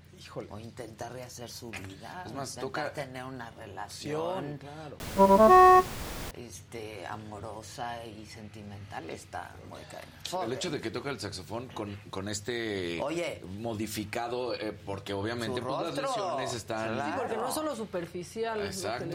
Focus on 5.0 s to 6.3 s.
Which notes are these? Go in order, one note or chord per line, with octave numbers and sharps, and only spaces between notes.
G3
G3
A3
F#4